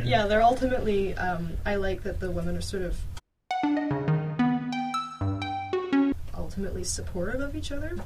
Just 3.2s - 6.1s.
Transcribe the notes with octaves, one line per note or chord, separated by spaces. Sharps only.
F#5
D4
D#5
C#3
D#3
B3
G5
E6
G2
G5
F#4
C#4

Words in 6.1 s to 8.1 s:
ultimately supportive of each other.